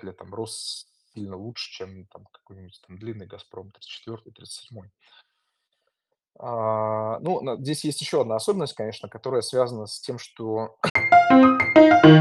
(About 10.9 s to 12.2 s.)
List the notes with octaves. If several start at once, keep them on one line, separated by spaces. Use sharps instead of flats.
C7
F5
C4
D#6
C7
D#4
F5
D#3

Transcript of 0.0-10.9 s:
ли там рос сильно лучше, чем там какой-нибудь там длинный Газпром 34 37 а, ну, здесь есть еще одна особенность, конечно, которая связана с тем, что